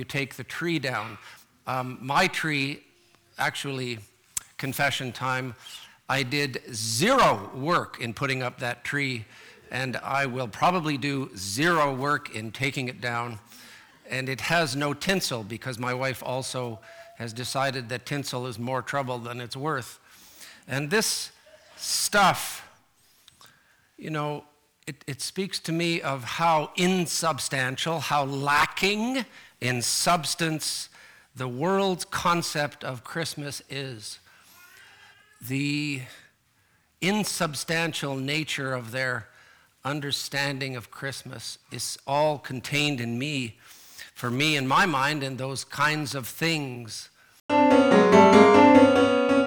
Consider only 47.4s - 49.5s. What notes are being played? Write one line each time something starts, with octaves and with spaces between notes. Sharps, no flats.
C4 D4
B3 C#4
F#3 G#3
G3 A3
G#3 A#3
C4 D4
B3 C#4
B3 C#4
C#4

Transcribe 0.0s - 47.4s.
you take the tree down. Um, my tree, actually, confession time, I did zero work in putting up that tree and I will probably do zero work in taking it down. And it has no tinsel because my wife also has decided that tinsel is more trouble than it's worth. And this stuff, you know, it, it speaks to me of how insubstantial, how lacking in substance the world's concept of Christmas is. The insubstantial nature of their understanding of Christmas is all contained in me, for me in my mind, and those kinds of things.